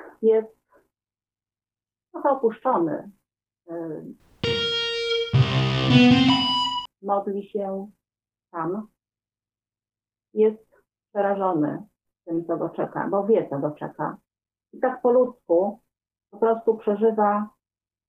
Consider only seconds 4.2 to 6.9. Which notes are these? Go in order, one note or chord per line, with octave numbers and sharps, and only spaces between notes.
A#4
C2
B3
C4
B5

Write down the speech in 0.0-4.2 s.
jest trochę opuszczony, y,